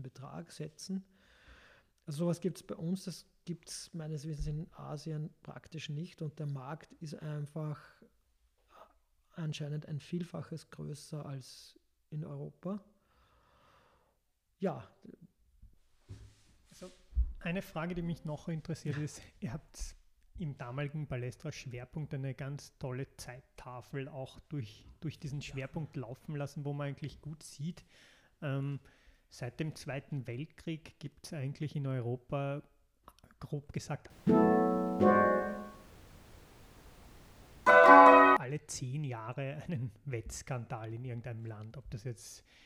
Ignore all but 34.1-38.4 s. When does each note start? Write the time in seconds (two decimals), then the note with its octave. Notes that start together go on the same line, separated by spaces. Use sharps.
34.27 F#3 A3 B3 E4 A4
35.00 G#3 F#4 C5 D5
37.66 B4 D5 E5 F#5
37.84 C#4 F#4 B4
38.06 D#5